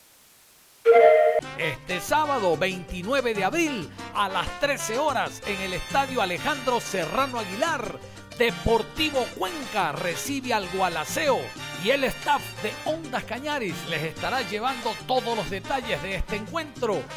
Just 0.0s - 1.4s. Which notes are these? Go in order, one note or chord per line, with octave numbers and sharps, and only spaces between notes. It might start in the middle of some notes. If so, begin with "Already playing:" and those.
A#4
F5
D#5